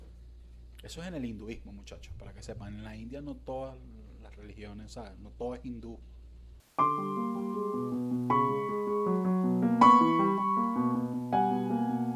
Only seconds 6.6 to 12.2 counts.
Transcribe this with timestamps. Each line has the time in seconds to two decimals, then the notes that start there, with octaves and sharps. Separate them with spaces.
6.79 D3 C6 D6
6.98 G3
7.17 A#3
7.35 G3
7.54 G#3
7.74 B2
7.92 B2
8.11 B2
8.30 C#3 B5 C#6
8.49 G#3
8.69 G#3
8.87 G#3
9.06 F#3
9.25 F#3
9.44 B2
9.62 A#3
9.81 B3 B5 C#6
10.01 E3
10.19 G3
10.38 G3
10.57 A#3
10.76 B2
10.95 B2
11.13 B2
11.33 G3 F#5 G#5
11.51 B2
11.70 A#3
11.89 B2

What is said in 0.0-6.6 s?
Eso es en el hinduismo, muchachos, para que sepan. En la India no todas religiones, sea, no todo es hindú.